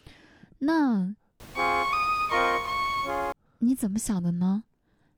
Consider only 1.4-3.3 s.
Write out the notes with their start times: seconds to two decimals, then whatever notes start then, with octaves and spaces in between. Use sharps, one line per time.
1.56 C4 F4 G#4 C#6
1.93 D#6
2.31 C4 F4 A#4 D#5 C#6
2.67 C#6
3.05 C#4 F4 G#4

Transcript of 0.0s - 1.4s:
那